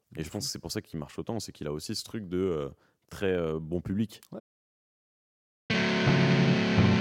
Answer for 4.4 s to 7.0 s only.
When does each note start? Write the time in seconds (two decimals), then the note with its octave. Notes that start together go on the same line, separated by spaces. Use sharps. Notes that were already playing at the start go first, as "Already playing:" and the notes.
5.70 F#3 A3
6.07 C#3 F3
6.77 G2 B2 F3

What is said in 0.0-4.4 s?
Et je pense que c'est pour ça qu'il marche autant, c'est qu'il a aussi ce truc de euh, très euh, bon public, Ouais.